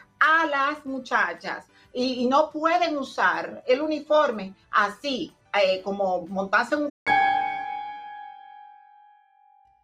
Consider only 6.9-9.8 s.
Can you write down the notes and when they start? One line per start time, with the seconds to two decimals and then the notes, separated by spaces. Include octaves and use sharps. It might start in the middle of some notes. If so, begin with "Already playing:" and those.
7.07 G5 G#5 G#6 C#7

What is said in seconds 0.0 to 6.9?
a las muchachas y, no pueden usar el uniforme así, eh, como montarse en un